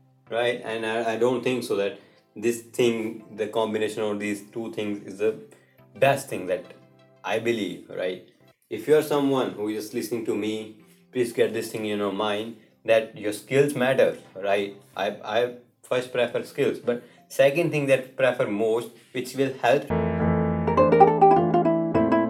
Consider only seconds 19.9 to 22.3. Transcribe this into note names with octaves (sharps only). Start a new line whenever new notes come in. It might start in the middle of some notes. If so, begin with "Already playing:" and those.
Already playing: F2 E3 A3 A#4
F2 E3 A3
A#4
E3 A3 D4 C5
A#4
G4
A4
G4
E4
E3 A3 D4 F4
F4
E4
A#2 A3 C4 E4
E4